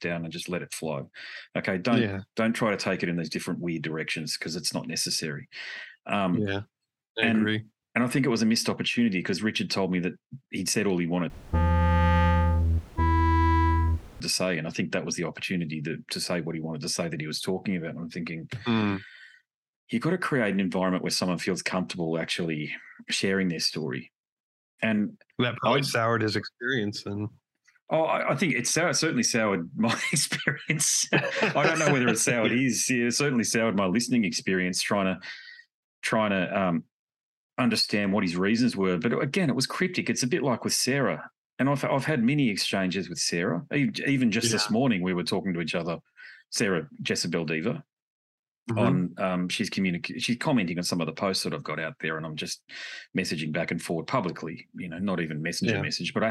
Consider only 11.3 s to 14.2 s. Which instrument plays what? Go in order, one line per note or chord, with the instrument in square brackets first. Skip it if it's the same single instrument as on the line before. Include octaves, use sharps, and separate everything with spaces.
[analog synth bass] E2 [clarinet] F3
[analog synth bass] E2 [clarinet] E4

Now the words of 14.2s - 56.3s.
to say. And I think that was the opportunity to, to say what he wanted to say that he was talking about. And I'm thinking, mm you've got to create an environment where someone feels comfortable actually sharing their story. And that probably soured his experience and Oh, I, think it's soured, certainly soured my experience. I don't know whether it's soured his. Yeah, certainly soured my listening experience, trying to trying to um, understand what his reasons were. But again, it was cryptic. It's a bit like with Sarah, and I've I've had many exchanges with Sarah. Even just yeah. this morning, we were talking to each other. Sarah Jezebel Diva, Mm-hmm. on um, she's communicating she's commenting on some of the posts that I've got out there and I'm just messaging back and forward publicly you know not even messenger yeah. message but I